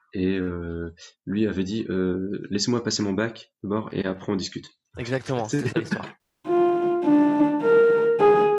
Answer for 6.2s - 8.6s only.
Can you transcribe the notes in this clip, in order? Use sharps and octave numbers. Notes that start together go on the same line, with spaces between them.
F4
D4
A#4
G#4